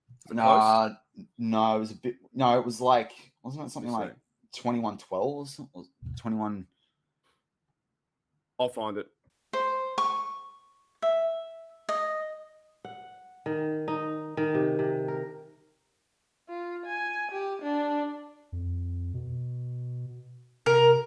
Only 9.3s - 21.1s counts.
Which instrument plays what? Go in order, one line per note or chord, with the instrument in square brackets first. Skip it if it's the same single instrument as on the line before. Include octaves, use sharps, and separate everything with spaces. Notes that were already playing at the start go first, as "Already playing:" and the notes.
[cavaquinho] C5
C#6
E5
D#5
[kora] F#5
D#3
D#4
D#3
C3
C3
A#4
[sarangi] F4
G#5
G4
D4
[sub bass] F2
B2
[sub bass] C3 [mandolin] A#4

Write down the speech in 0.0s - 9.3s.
No, nah, no, it was a bit. No, it was like wasn't it something like 21-12 or 21 I'll find it.